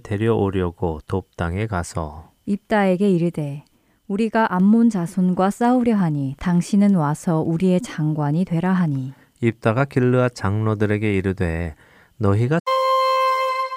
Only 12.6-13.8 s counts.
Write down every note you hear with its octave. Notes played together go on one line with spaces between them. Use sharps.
C5